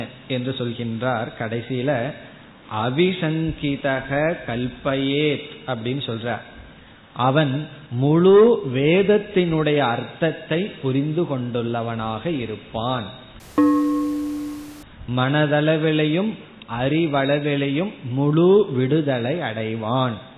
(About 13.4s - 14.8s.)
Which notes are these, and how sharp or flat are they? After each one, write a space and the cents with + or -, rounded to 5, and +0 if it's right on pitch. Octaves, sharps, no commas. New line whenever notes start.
D4 +10